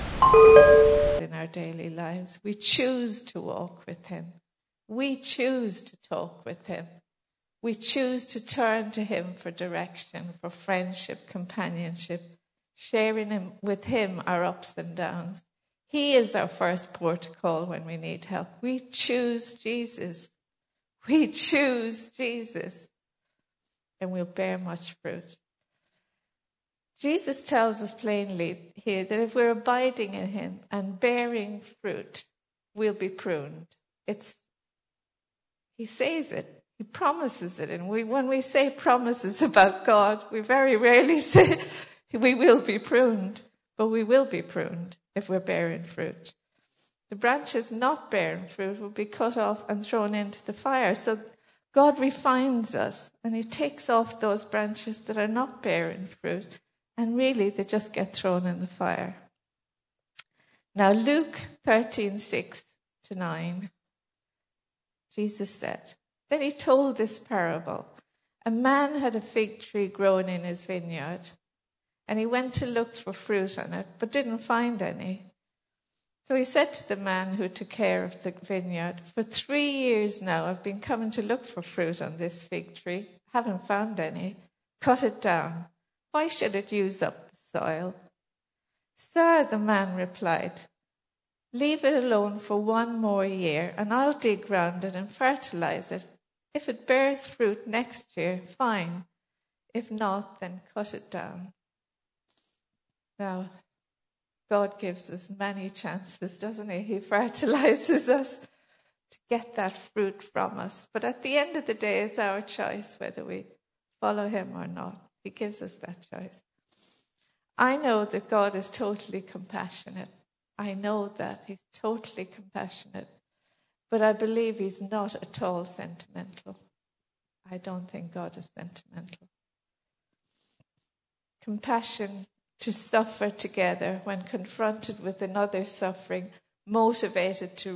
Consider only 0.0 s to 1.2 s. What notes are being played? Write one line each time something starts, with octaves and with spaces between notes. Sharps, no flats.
C6
A4
A4
D5